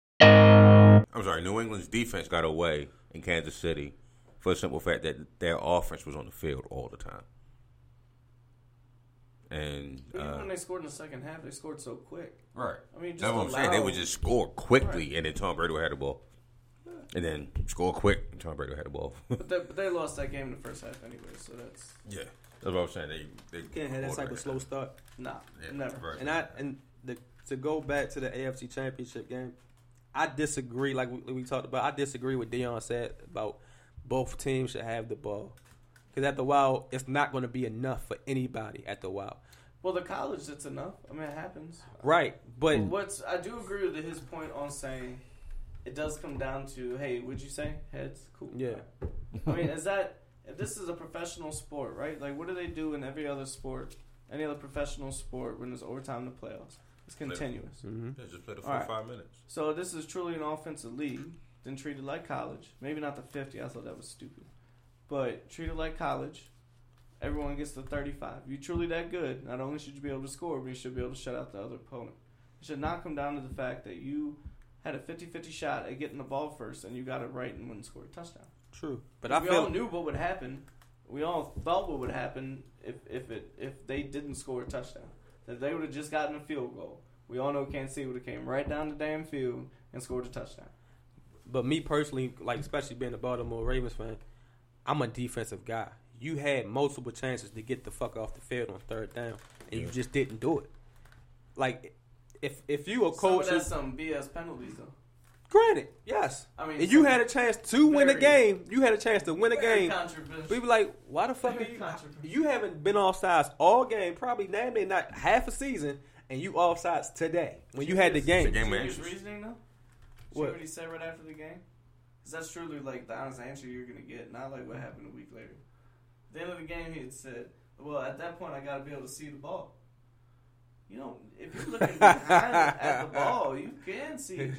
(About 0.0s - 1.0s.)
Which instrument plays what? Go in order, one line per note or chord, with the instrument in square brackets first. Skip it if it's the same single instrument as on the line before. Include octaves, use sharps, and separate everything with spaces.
[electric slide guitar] G#2 A#4 D#5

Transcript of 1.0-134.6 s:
I'm sorry, New England's defense got away in Kansas City for the simple fact that their offense was on the field all the time. And But even uh, when they scored in the second half, they scored so quick. right, I mean, just that's what I'm saying. They would just score quickly, and then Tom Brady had have the ball, and then score quick, and Tom Brady had have the ball. But they, but they lost that game in the first half anyway, so that's yeah, that's what I'm saying. They, they Can't have that type of slow start. nah, Yeah, never. right. And I and the, to go back to the AFC Championship game, I disagree. Like we, we talked about, I disagree with Dion said about both teams should have the ball because after a while, it's not going to be enough for anybody. at the while, Well, the college, it's enough. I mean, it happens. right? But But what's I do agree with his point on saying it does come down to hey, would you say heads? Cool. Yeah. I mean, is that if this is a professional sport, right? Like, what do they do in every other sport, any other professional sport when there's overtime in the playoffs? It's continuous. Mhm. Yeah, just play the All right. 45 minutes. So this is truly an offensive league, then treated like college. Maybe not the 50. I thought that was stupid. But treated like college. Everyone gets the 35. If you're truly that good, not only should you be able to score, but you should be able to shut out the other opponent. It should not come down to the fact that you had a 50-50 shot at getting the ball first and you got it right and wouldn't score a touchdown. true. But I we feel all knew what would happen. We all thought what would happen if if it if they didn't score a touchdown. That they would have just gotten a field goal. We all know Kansas City would have came right down the damn field and scored a touchdown. But me personally, like especially being a Baltimore Ravens fan, I'm a defensive guy. You had multiple chances to get the fuck off the field on third down, and you just didn't do it. Like, if if you a Some coach, of that's some BS penalties though. granted, yes. I mean, and you had a chance to win a game. You had a chance to win a game. We were like, why the fuck are you? You haven't been off sides all game, probably damn near not half a season, and you off sides today when you had the game. The game See manager. reasoning though. See What? what he said right after the game? Because that's truly like the honest answer you're gonna get, not like what happened a week later. At the end of the game, he had said, "Well, at that point, I got to be able to see the ball." You know, if you're looking behind at the ball, you can see it.